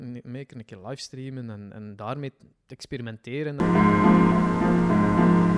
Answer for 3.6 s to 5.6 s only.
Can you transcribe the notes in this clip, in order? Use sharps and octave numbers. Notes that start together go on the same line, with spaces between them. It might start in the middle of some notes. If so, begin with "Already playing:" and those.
Already playing: G#2 F3 A#3
G#2
F3 A#3
G#2
F3 A#3
G#2
F3 A#3